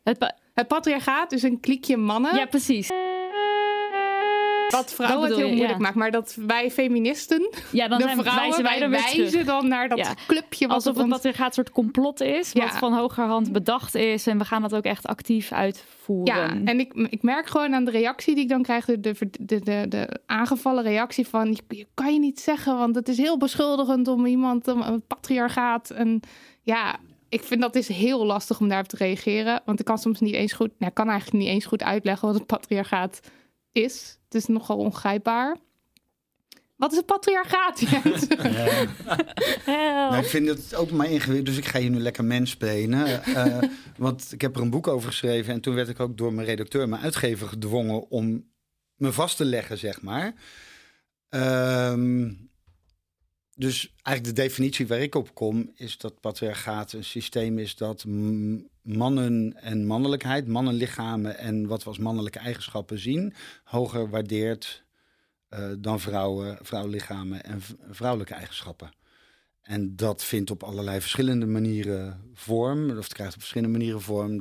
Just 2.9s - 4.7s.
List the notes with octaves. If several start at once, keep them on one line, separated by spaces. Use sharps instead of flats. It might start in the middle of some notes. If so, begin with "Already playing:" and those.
Already playing: F#4
G#4
G4
G#4